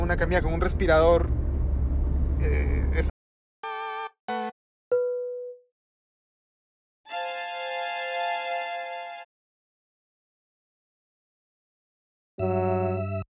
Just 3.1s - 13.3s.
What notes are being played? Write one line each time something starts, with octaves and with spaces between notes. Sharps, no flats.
A4 G5 D6
A3 B4 F#5
B4
C5 F5 G#5 A5
G2 F#3 E5 E6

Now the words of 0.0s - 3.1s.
una camilla con un respirador eh, es